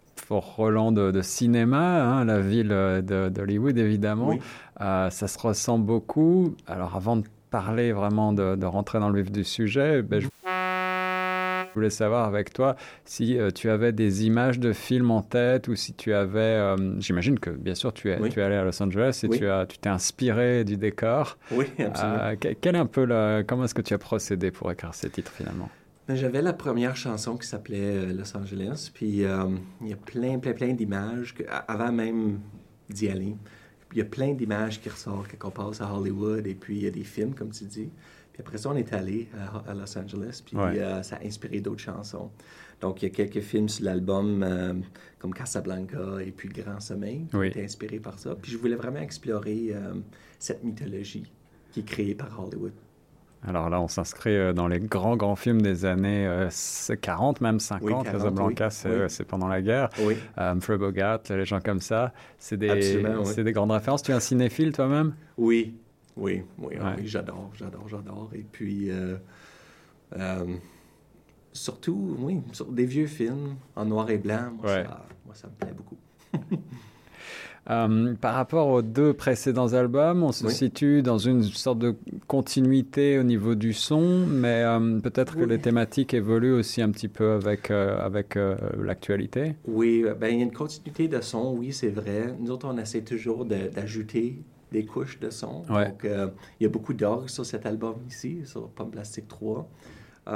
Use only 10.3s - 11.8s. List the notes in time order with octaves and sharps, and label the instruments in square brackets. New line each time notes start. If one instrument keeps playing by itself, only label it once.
[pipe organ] F#3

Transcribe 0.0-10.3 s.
Fort Roland de, cinéma, hein, la ville d'Hollywood évidemment. Euh, ça se ressent beaucoup. Alors avant de parler vraiment de, rentrer dans le vif du sujet, ben, je mhm.